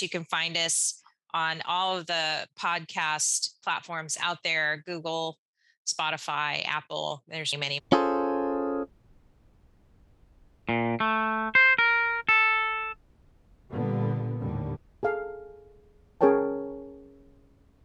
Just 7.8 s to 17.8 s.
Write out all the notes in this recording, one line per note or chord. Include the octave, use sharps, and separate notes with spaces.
C#4 F4 G#4 A4 C5
A#2
A3
C5
A#4
A4
A#2 D3 G3 B3
D#2 A2 D3 G3
G#4 A4 F5
C#4 G#4 A#4 C#5 G5 A5